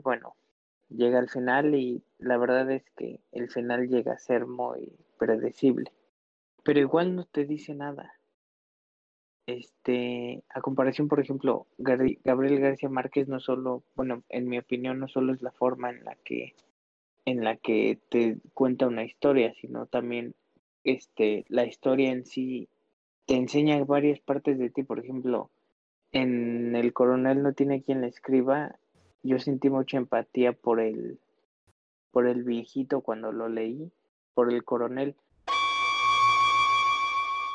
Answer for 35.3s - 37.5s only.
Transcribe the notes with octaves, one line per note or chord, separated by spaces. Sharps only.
C#6 D6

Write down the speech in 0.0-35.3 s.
bueno, llega al final y la verdad es que el final llega a ser muy predecible. Pero igual no te dice nada. Este, a comparación, por ejemplo, Gabriel García Márquez no solo, bueno, en mi opinión no solo es la forma en la que en la que te cuenta una historia, sino también este la historia en sí te enseña varias partes de ti, por ejemplo, en El coronel no tiene quien le escriba, yo sentí mucha empatía por el, por el viejito cuando lo leí, por el coronel.